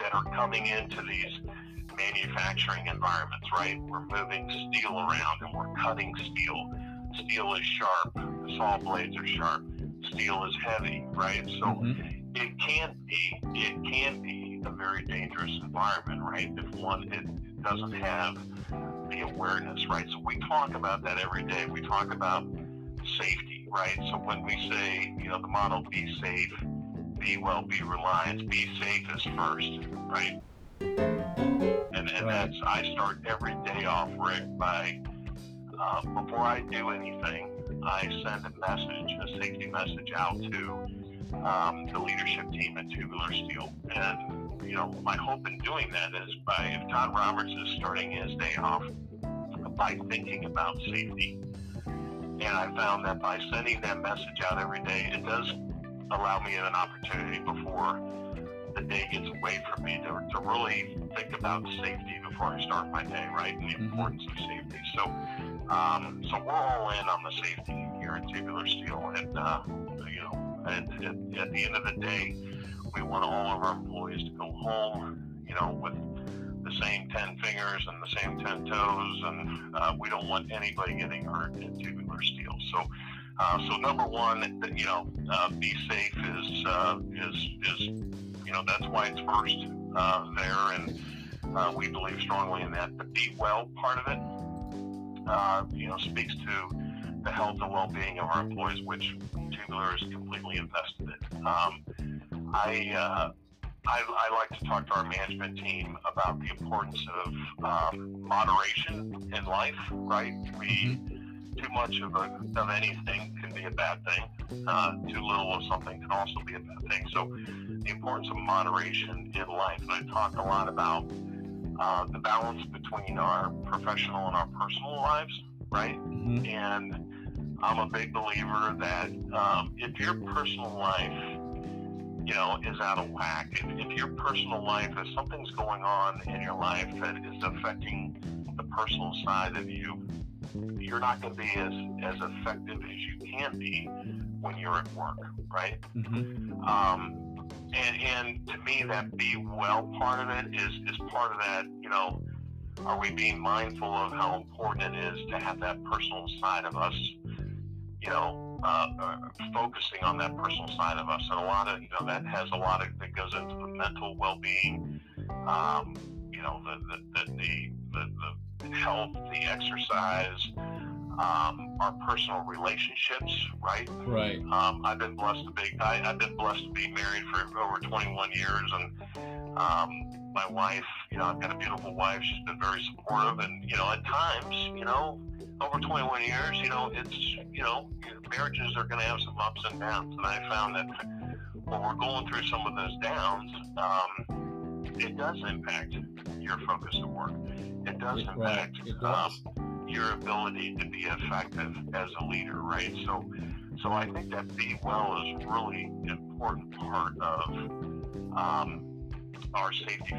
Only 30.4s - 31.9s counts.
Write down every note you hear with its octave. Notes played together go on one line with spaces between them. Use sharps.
G4
E3 A3 D4 G#4 C5
F3
C#3 B3 C5 C#5 F#5
G#4 A4 C5 C#5 F#5 G#5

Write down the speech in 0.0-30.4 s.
That are coming into these manufacturing environments, right? We're moving steel around and we're cutting steel. Steel is sharp, the saw blades are sharp, steel is heavy, right? So mm-hmm. it can be it can be a very dangerous environment, right? If one it doesn't have the awareness, right? So we talk about that every day. We talk about safety, right? So when we say, you know, the model be safe, be well, be reliant, be safe is first, right?